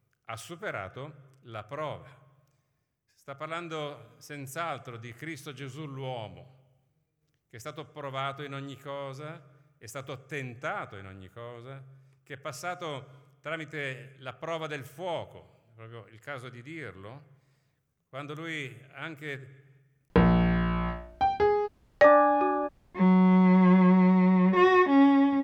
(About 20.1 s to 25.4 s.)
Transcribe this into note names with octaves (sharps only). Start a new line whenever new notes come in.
A#1
G5
G#4
D4 D5 G#5
F#4
F#3
F#4
C#4